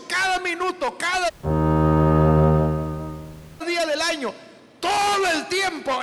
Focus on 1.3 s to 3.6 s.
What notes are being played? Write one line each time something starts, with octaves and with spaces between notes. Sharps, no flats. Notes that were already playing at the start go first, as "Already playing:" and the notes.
D#2 D#4